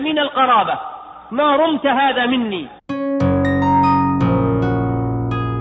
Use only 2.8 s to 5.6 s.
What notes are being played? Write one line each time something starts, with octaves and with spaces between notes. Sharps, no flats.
C#4
F#1
A#6
A#5
D#6
A#1
F#4
G#4